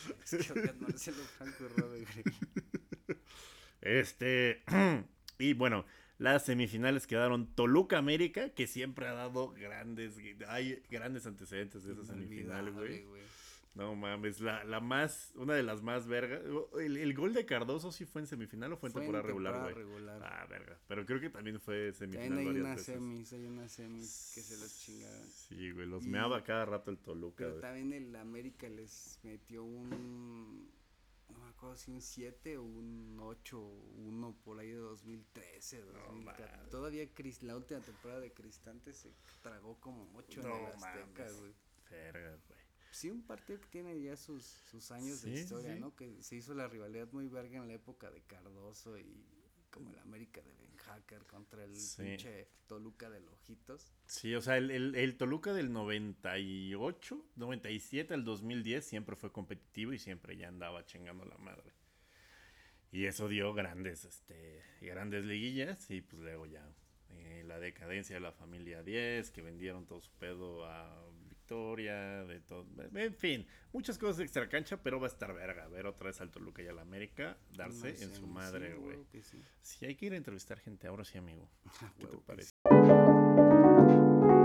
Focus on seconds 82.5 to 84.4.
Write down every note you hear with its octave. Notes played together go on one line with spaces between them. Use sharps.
D5
D3 G#3 B3 B4
D4
D4
D4
D#4
F#4
D3 G#3 B3 F4
G#4
F#4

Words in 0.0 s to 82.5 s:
Es que oigan, Marcelo Franco y Robert Gray. Este. y bueno, las semifinales quedaron Toluca América, que siempre ha dado grandes. Hay grandes antecedentes de esa semifinal, güey. No mames, la, la más. Una de las más vergas. El, el gol de Cardoso sí fue en semifinal o fue en Fue en temporada regular, güey. Ah, verga. Pero creo que también fue semifinal También hay varias unas veces. semis, hay unas semis que se los chingaron. Sí, güey, los Y- meaba cada rato el Toluca, Pero también el América les metió un. No me acuerdo si un 7 o un 8 1 por ahí de 2013, 2014. mames. Todavía Cris- la última temporada de Cristante se tragó como 8 en No el Azteca, güey. Verga, güey. Sí, un partido que tiene ya sus, sus años Sí, de historia, sí. ¿no? Que se hizo la rivalidad muy verga en la época de Cardoso y como el América de Ben Hacker contra el Sí. pinche Toluca de Lojitos. Sí, o sea, el, el, el Toluca del 98, 97 al 2010 siempre fue competitivo y siempre ya andaba chingando la madre. Y eso dio grandes, este, grandes liguillas y pues luego ya eh, la decadencia de la familia 10, que vendieron todo su pedo a Victoria, de todo, en fin, muchas cosas extra cancha, pero va a estar verga, ver otra vez al Toluca y al América, darse No en su sí, madre, güey. que sí. Sí, hay que ir a entrevistar gente, ahora sí, amigo. A ¿Qué te huevo parece?